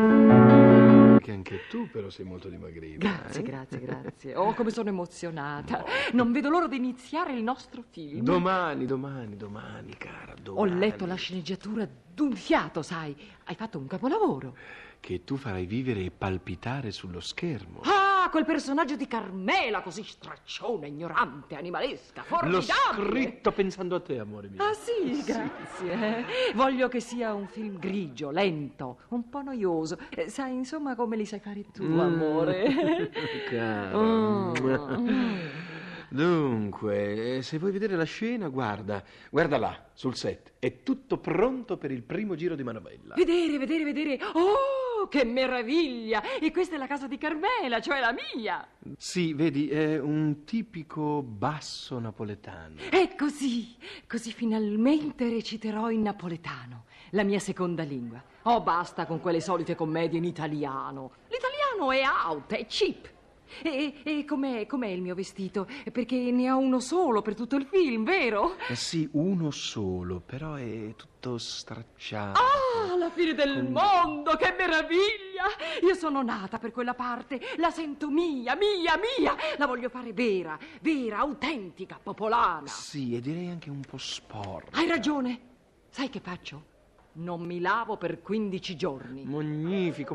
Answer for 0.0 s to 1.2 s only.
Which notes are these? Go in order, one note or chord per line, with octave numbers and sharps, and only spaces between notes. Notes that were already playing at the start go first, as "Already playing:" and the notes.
Already playing: A3
C#4
B2
C#4
A3
C#4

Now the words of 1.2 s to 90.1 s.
che anche tu però sei molto dimagrita. Grazie, eh? grazie, grazie. Oh, come sono emozionata. Non vedo l'ora di iniziare il nostro film. Domani, domani, domani, cara, Ho domani. letto la sceneggiatura d'un fiato, sai. Hai fatto un capolavoro. Che tu farai vivere e palpitare sullo schermo. Ah, quel personaggio di Carmela, così stracciona, ignorante, animalesca, L'ho formidabile. scritto pensando a te, amore mio. Ah sì, grazie. Voglio che sia un film grigio, lento, un po' noioso. Eh, Sai, insomma, come li sai fare tu, Mm. amore. Cara. Mm. Dunque, eh, se vuoi vedere la scena, guarda, guarda là, sul set. È tutto pronto per il primo giro di manovella. Vedere, vedere, vedere. Oh, che meraviglia! E questa è la casa di Carmela, cioè la mia. Sì, vedi, è un tipico basso napoletano. E così, così finalmente reciterò in napoletano, la mia seconda lingua. Oh, basta con quelle solite commedie in italiano. L'italiano è out, è cheap. E, e com'è, com'è il mio vestito? Perché ne ho uno solo per tutto il film, vero? Eh sì, uno solo, però è tutto stracciato. Ah, la fine del mondo, che meraviglia! Io sono nata per quella parte, la sento mia, mia, mia. La voglio fare vera, vera, autentica, popolana. Sì, e direi anche un po' sporca. Hai ragione. Sai che faccio? Non mi lavo per 15 giorni. Magnifico,